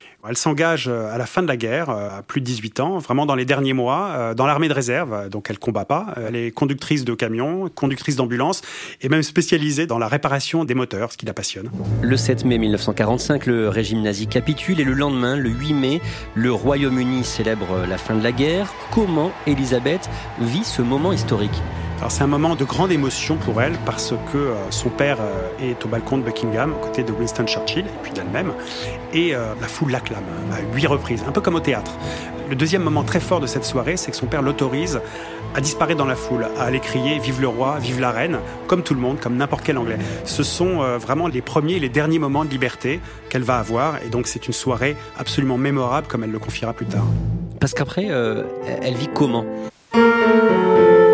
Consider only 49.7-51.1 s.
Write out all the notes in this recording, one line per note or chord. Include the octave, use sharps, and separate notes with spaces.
A#3 A#4
A3
F#3 A4
F3